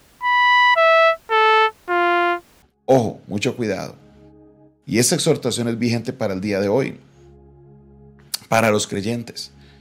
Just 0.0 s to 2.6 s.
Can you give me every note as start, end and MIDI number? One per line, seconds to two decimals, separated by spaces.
0.23 0.74 83
0.76 1.11 76
1.31 1.66 69
1.89 2.35 65